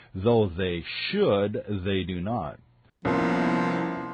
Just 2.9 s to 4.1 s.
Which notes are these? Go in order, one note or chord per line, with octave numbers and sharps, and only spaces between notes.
C2 F3 A#3 B3 C#4 E4 A#4 B4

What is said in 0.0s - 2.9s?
Though they should, they do not.